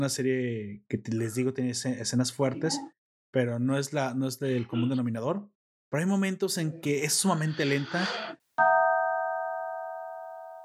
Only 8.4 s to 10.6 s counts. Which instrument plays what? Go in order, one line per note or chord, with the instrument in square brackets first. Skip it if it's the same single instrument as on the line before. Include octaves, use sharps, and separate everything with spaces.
[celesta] E5 F#5 A#5 D#6 G6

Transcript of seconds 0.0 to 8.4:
una serie que les digo tiene esce- escenas fuertes, pero no es, la, no es del común denominador. Pero hay momentos en que es sumamente lenta